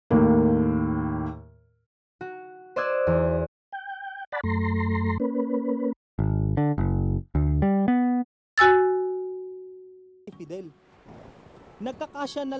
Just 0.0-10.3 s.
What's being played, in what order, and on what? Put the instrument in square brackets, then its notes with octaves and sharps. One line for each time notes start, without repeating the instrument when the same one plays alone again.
[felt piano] D#2 A2 A#3
[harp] F#4
C5 D5 D#5 E6 F#6 G#6
E2
[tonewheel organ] G5
D5 F#5 A5 B5
F#2 A3 A#5 C6
A#3 C#4 B4
[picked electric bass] G#1
D3
F#1
D2
G3
B3
[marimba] F#4 G#5 E6 A6